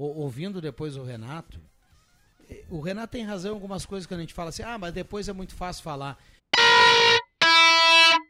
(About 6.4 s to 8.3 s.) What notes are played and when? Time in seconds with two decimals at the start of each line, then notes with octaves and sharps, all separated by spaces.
6.54 A#4 B5
7.42 E4